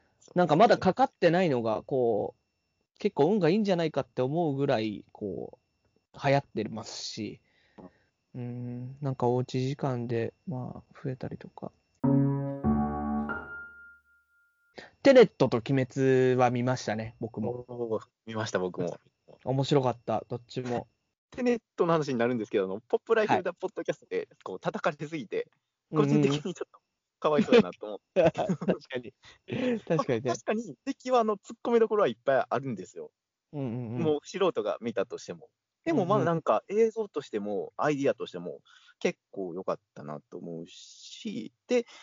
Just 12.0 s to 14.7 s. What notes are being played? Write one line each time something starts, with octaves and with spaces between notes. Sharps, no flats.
C#3
D2
F6